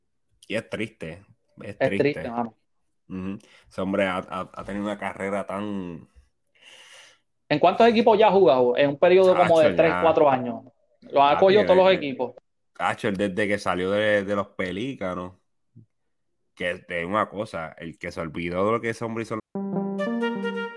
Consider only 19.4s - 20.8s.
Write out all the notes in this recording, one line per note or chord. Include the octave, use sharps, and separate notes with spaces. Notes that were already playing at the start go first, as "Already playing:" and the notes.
G3
F3
G3
D5
A#3
A#4
G3
A#4
A#4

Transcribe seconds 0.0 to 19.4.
Y es triste. Es, triste. Ese hombre ha, tenido una carrera tan. ¿En cuántos equipos ya ha jugado? En un periodo como de 3, 4 años. Lo ha cogido todos los equipos. Cacho, desde que salió de, los pelícanos. Que es una cosa, el que se olvidó de lo que ese hombre hizo en